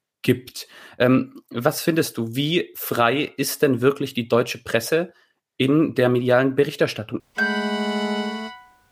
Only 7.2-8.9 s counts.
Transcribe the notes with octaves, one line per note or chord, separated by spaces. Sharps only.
G#3 A3 F#5 B5 G6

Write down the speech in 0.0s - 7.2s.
gibt. Ähm, was findest du, wie frei ist denn wirklich die deutsche Presse in der medialen Berichterstattung?